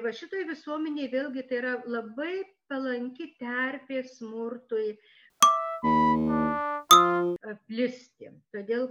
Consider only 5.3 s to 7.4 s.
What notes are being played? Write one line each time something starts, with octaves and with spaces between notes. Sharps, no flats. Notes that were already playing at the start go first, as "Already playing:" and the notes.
E5 D6
D#2 B5
D4
F3 F4 D#6 E6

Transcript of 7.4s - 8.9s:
plisti. Todėl,